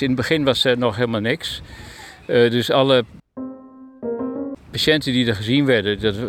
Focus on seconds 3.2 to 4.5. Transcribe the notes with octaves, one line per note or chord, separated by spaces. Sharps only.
C4
A#3
C4
C#4